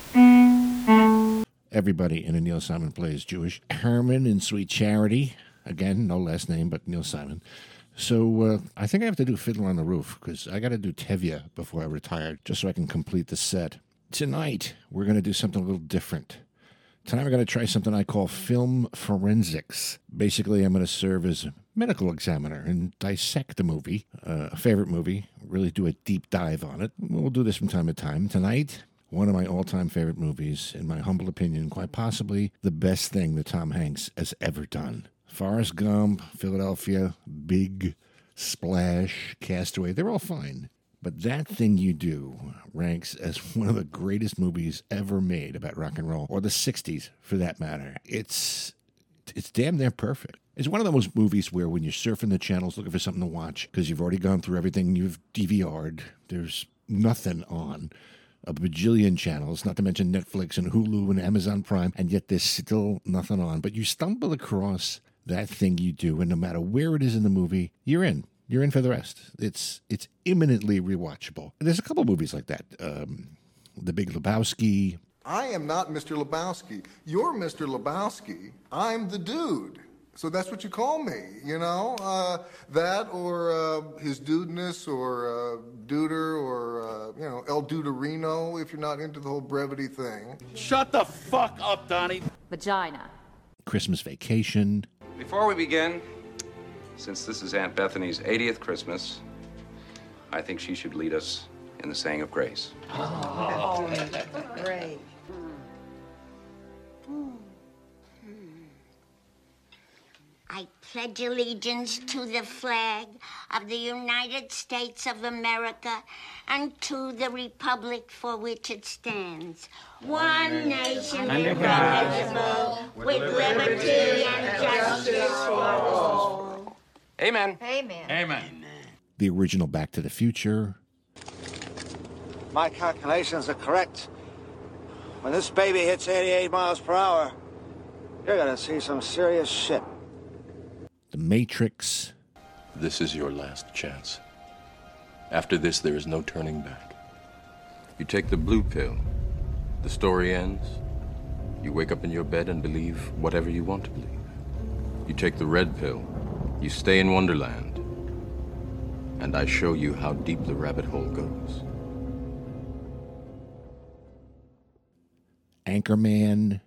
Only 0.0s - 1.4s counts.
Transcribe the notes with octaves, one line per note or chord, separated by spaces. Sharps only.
B3
A3